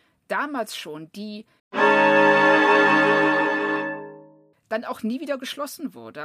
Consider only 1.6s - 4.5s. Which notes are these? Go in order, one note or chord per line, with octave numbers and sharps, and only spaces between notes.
D#3 G#3 C#4 D#4 C#5 A5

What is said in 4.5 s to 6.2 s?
dann auch nie wieder geschlossen wurde.